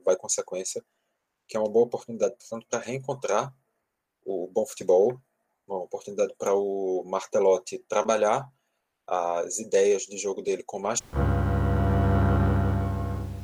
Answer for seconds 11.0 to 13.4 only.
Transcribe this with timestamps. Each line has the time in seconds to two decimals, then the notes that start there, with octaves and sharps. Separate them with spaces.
11.13 C#2 G2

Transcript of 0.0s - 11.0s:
vai com sequência, que é uma boa oportunidade, portanto, para reencontrar o bom futebol, uma oportunidade para o Martelotti trabalhar as ideias de jogo dele com mais